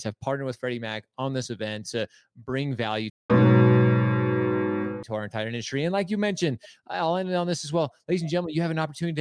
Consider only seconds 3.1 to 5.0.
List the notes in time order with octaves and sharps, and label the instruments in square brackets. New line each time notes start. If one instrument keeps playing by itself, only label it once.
[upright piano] G#2 B2 F#3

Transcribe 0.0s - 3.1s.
have partnered with Freddie Mac on this event to bring value